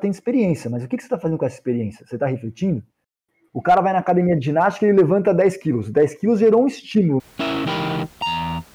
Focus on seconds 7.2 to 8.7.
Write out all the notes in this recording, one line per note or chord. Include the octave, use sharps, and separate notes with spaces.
C#4 E4 A#4 E5
C#2 E3 D#4 G4 A#4 B5
E2 A#5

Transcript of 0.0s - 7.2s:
tem experiência, mas o que, que você está fazendo com essa experiência? Você está refletindo? O cara vai na academia de ginástica e ele levanta 10 quilos. 10 quilos gerou um estímulo